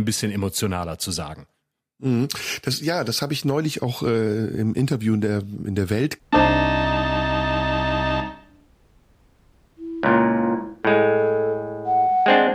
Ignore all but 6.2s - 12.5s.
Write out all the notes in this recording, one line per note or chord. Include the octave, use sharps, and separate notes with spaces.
C2 D4 D#4 C5 A5
E4
C#2 A#2
A2 G#3 A4
F#5
G#3 C4 D4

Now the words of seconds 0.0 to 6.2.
ein bisschen emotionaler zu sagen. Mhm. Das, ja, das habe ich neulich auch äh, im Interview in der in der Welt